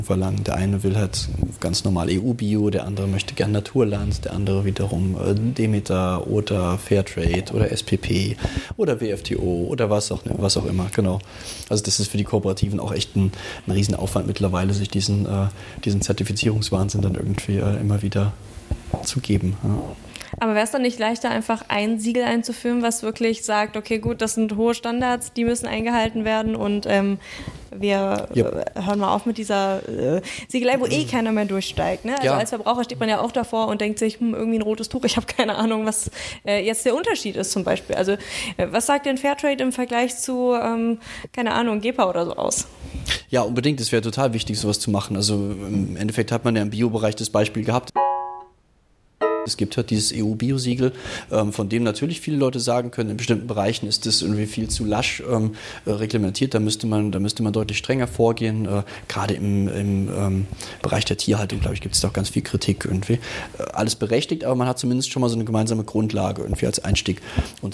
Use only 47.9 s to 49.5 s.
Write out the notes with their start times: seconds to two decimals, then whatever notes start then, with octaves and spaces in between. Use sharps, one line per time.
47.95 F#4 C#5 G#5 B5
49.21 E4 A4 D#5